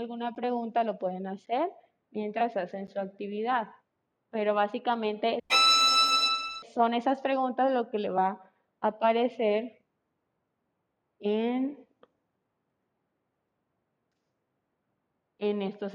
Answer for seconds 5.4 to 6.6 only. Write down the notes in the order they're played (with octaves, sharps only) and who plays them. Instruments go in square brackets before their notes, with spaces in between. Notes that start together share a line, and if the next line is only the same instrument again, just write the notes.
[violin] E6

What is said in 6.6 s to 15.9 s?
son esas preguntas lo que le va aparecer en, en estos